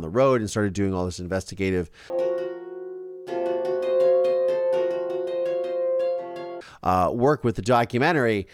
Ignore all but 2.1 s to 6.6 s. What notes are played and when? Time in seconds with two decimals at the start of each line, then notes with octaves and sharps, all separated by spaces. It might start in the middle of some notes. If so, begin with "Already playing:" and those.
Already playing: F3 A3 C4 C#5 D#5
2.19 F#4 A#4
2.38 F#4
3.27 C3 F#3 A#3 F4 A4
3.46 F#4
3.65 F#4
3.82 C5 D#5
4.00 C#5 F5
4.24 C5 D#5
4.48 A4 C5
4.73 F3 A3 C4 D#4 F#4 A#4
4.91 F#4
5.10 F#4
5.27 C5 D#5
5.45 C#5 F5
5.64 C5 D#5
5.99 C#5 F5
6.18 C3 F3 A3
6.36 C#5 F5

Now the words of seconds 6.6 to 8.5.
uh, work with the documentary